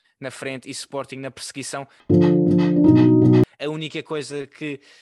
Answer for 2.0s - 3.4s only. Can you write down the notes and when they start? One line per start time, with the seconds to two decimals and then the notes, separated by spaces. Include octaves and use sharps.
2.09 D3 F3 F4
2.47 D3 F3
2.76 D4
2.84 B2 F#3 D#4
3.21 B2 F#3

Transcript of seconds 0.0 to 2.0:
na frente e Sporting na perseguição.